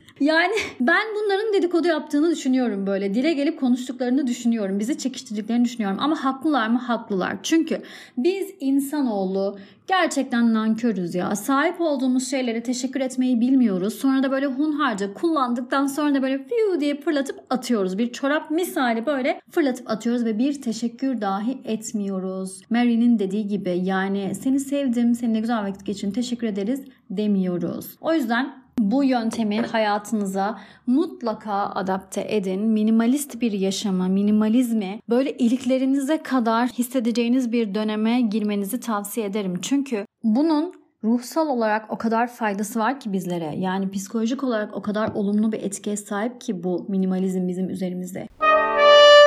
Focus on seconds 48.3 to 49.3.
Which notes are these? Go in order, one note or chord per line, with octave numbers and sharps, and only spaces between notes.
A3 D4 G4 D#5
D5